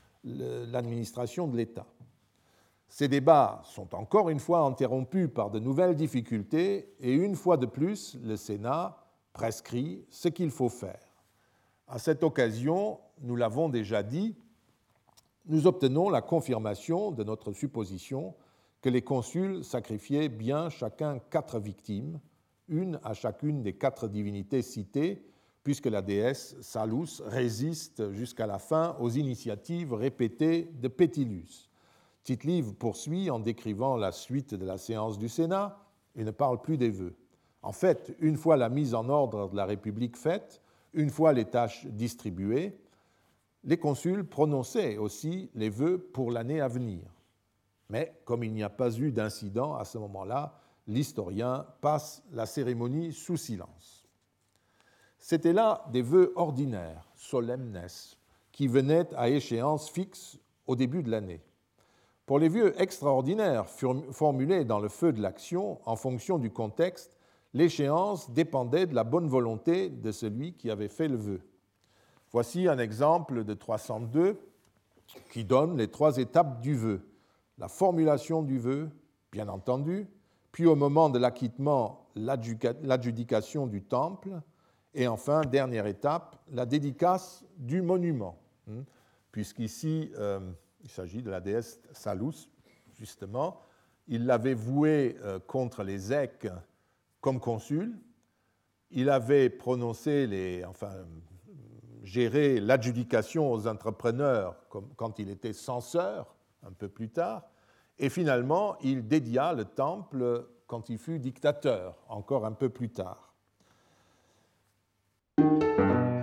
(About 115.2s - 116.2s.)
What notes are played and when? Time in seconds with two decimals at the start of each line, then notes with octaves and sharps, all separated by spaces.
115.38 D#3
115.61 A4
115.78 G2
115.90 B2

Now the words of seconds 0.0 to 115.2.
l'administration de l'État. Ces débats sont encore une fois interrompus par de nouvelles difficultés et une fois de plus, le Sénat prescrit ce qu'il faut faire. À cette occasion, nous l'avons déjà dit, nous obtenons la confirmation de notre supposition que les consuls sacrifiaient bien chacun quatre victimes, une à chacune des quatre divinités citées, puisque la déesse Salus résiste jusqu'à la fin aux initiatives répétées de Pétilus. Tite-Livre poursuit en décrivant la suite de la séance du Sénat et ne parle plus des vœux. En fait, une fois la mise en ordre de la République faite, une fois les tâches distribuées, les consuls prononçaient aussi les vœux pour l'année à venir. Mais comme il n'y a pas eu d'incident à ce moment-là, l'historien passe la cérémonie sous silence. C'étaient là des vœux ordinaires, solemnes, qui venaient à échéance fixe au début de l'année. Pour les vœux extraordinaires formulés dans le feu de l'action, en fonction du contexte, l'échéance dépendait de la bonne volonté de celui qui avait fait le vœu. Voici un exemple de 302 qui donne les trois étapes du vœu. La formulation du vœu, bien entendu, puis au moment de l'acquittement, l'adjudication du temple, et enfin, dernière étape, la dédicace du monument, hmm, puisqu'ici, euh, il s'agit de la déesse Salus, justement. Il l'avait voué euh, contre les Èques comme consul. Il avait prononcé les, enfin, géré l'adjudication aux entrepreneurs quand il était censeur, un peu plus tard. Et finalement, il dédia le temple quand il fut dictateur, encore un peu plus tard.